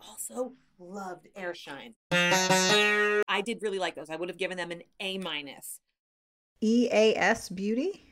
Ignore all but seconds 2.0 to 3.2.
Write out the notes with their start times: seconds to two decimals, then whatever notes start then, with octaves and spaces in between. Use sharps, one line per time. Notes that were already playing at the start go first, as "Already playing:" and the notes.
2.11 F3
2.31 F#3
2.50 F#3
2.69 G#3